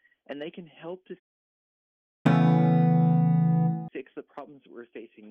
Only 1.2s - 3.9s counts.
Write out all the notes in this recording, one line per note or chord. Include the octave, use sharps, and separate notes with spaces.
C#3 E3 A3 B3 C#4